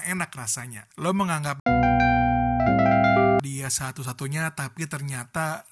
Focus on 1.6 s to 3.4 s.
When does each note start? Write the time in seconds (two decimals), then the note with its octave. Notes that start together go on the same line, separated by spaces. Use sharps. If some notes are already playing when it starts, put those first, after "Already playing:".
1.66 C2 B2 B3 F5
1.83 G5
2.00 G5
2.60 E5
2.66 A2 G3 C4 F5
2.79 E5
2.86 G5
2.91 F5
3.04 F5
3.16 G4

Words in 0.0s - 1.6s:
enak rasanya. Lo menganggap